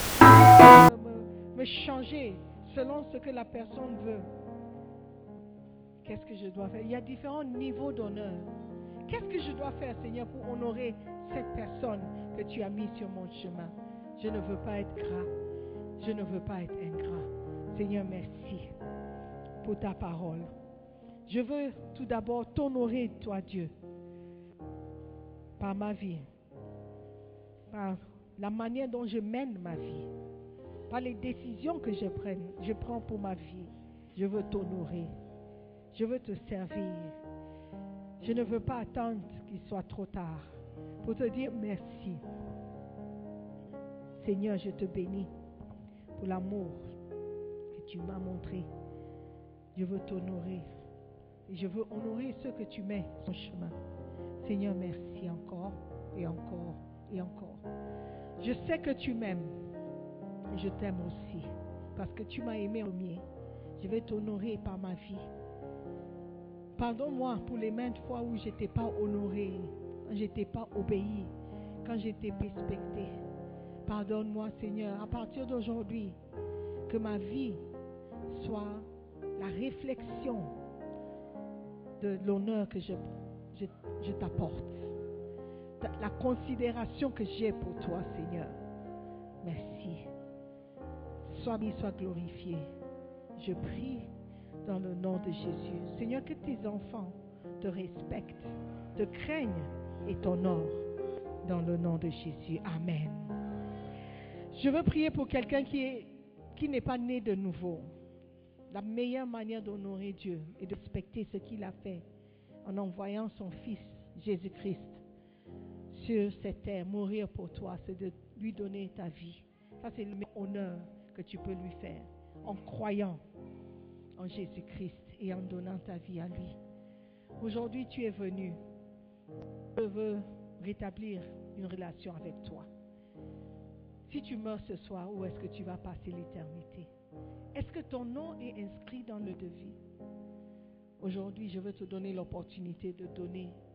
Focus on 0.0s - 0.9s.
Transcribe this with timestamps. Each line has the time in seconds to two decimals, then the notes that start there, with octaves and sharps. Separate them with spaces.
0.21 A2 E6
0.40 F#5
0.59 E3 B3 E5